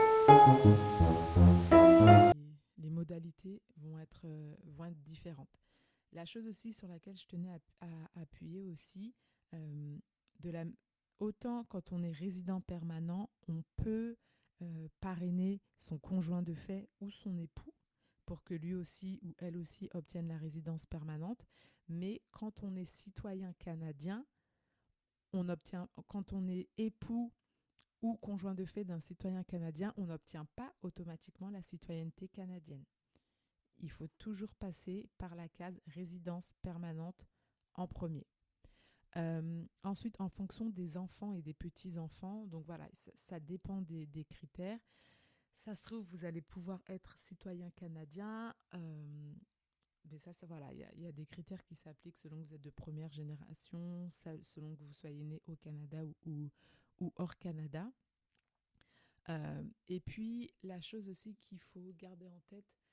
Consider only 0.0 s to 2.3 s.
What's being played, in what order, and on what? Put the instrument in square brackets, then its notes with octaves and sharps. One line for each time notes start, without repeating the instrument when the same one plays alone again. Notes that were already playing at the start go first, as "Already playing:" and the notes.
Already playing: [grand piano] A4
[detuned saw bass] D3 [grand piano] G#4 G#5
[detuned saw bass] C3
G#2
E2
F2
[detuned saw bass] F2 [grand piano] E4 E5
[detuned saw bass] A2
[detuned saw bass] G#2 [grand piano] F4 F5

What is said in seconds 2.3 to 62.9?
modalités vont être, euh, vont être différentes. La chose aussi sur laquelle je tenais à, appuyer aussi, euh, autant quand on est résident permanent, on peut euh, parrainer son conjoint de fait ou son époux pour que lui aussi ou elle aussi obtienne la résidence permanente. Mais quand on est citoyen canadien, on obtient, quand on est époux ou conjoint de fait d'un citoyen canadien, on n'obtient pas automatiquement la citoyenneté canadienne. Il faut toujours passer par la case résidence permanente en premier. Euh, ensuite, en fonction des enfants et des petits-enfants, donc voilà, ça, dépend des, critères. Ça se trouve, vous allez pouvoir être citoyen canadien. Euh, mais ça, ça voilà, il y, a des critères qui s'appliquent selon que vous êtes de première génération, selon que vous soyez né au Canada ou, ou hors Canada. Euh, et puis, la chose aussi qu'il faut garder en tête